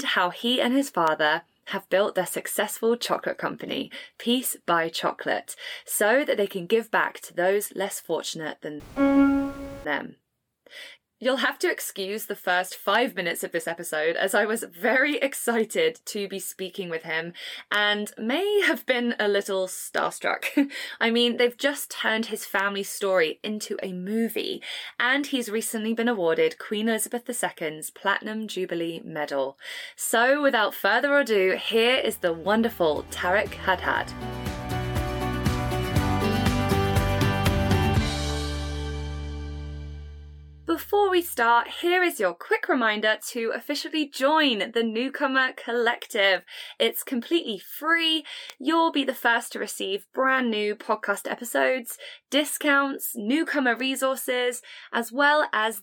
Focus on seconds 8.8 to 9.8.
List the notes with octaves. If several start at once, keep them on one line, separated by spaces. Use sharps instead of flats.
C#4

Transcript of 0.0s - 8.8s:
how he and his father have built their successful chocolate company, Peace by Chocolate, so that they can give back to those less fortunate than